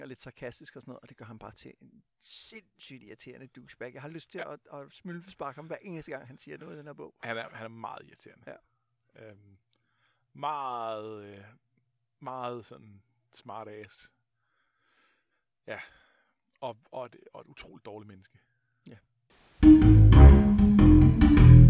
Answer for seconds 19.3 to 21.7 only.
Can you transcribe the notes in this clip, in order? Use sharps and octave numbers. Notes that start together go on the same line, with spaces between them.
D#4
G#1
C#2
G#3
G#3
F1
A3
D4
E1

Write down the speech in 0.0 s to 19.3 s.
og lidt sarkastisk og sådan noget, og det gør ham bare til en sindssygt irriterende douchebag. Jeg har lyst til ja. at, at smølfesparke ham hver eneste gang, han siger noget i den her bog. Han er, han er meget irriterende. Ja. Øhm, meget, øh, meget sådan smart ass. Ja, og, og, et, og et utroligt dårligt menneske. Ja,